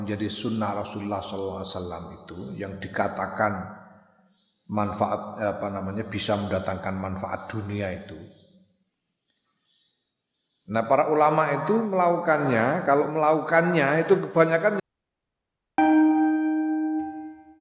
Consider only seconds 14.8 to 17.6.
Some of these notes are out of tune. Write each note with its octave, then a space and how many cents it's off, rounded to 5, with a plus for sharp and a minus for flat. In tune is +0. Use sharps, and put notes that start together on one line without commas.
D#4 +0 G5 +0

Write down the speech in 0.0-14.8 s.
menjadi sunnah Rasulullah SAW itu yang dikatakan manfaat eh, apa namanya bisa mendatangkan manfaat dunia itu. Nah para ulama itu melakukannya, kalau melakukannya itu kebanyakan